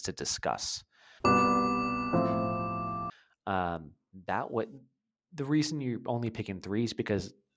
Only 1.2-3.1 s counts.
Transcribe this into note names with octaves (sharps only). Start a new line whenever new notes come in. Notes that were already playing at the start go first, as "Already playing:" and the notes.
C2 B2 G3 B3 D6
A2 F3 C4 E4